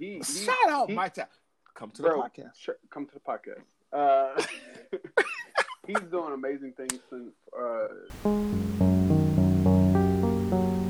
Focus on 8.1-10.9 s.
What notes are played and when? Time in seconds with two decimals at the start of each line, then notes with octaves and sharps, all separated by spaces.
8.25 G#3
8.53 F#2
8.81 F#2
9.10 D#3
9.38 F#2
9.66 F#2
9.95 G4
10.23 A#3
10.52 F#3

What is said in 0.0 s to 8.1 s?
He, he shout out he- my time come to bro, the podcast come to the podcast. Uh, he's doing amazing things since, uh,